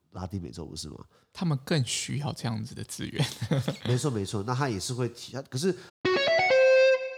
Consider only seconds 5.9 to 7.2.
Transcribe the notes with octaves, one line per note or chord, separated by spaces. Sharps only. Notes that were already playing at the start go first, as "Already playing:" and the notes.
F#4
C#5
E5
F#5
C5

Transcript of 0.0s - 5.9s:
拉丁美洲不是吗？他们更需要这样子的资源。没错没错，那他也是会提，可是